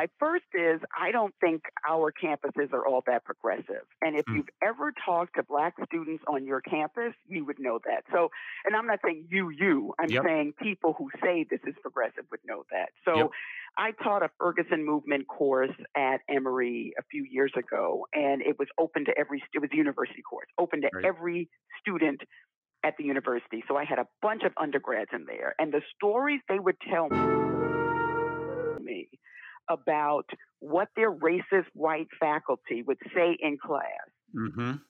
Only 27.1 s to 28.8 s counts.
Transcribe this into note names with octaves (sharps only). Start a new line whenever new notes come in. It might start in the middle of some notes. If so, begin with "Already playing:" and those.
Already playing: F2 C3 D#3 F#3 A3 A4
B4
A#4
C5
B4
A#4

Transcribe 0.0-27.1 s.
my first is I don't think our campuses are all that progressive. And if mm. you've ever talked to black students on your campus, you would know that. So, and I'm not saying you, you, I'm yep. saying people who say this is progressive would know that. So yep. I taught a Ferguson movement course at Emory a few years ago, and it was open to every, it was a university course, open to right. every student at the university. So I had a bunch of undergrads in there, and the stories they would tell